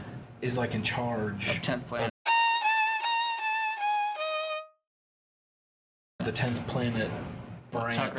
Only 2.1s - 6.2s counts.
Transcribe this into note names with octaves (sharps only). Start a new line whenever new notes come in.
A#5
A5
A#5
A5
G#5
D#5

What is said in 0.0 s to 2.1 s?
is like in charge Of 10th Planet.